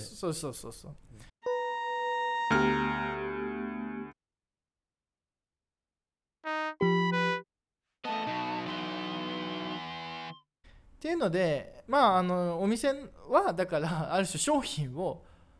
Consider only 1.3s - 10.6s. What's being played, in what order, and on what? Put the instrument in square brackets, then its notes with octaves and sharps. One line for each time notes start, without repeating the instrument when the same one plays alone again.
[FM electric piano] B4 [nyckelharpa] A#5
[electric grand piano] D2 F6 [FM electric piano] A3 B3 G4
[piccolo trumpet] D#4
[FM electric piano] F3 G4 [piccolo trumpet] B5
[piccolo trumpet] B4
[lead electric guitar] A3 B3 [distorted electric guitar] D#5 [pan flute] A5
[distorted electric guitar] B2 [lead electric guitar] F#3 D#4
[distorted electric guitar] E3 B3 [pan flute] C6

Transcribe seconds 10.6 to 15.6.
ていうのでまああのお店はだから ある種商品を